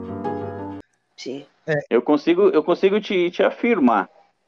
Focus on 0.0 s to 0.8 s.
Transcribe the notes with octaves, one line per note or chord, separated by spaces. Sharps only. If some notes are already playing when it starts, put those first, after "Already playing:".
Already playing: F#2 A#3
G2
G2 G#4 G#5
G2
D4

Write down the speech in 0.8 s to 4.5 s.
Sim. É. Eu consigo, eu consigo te, te afirmar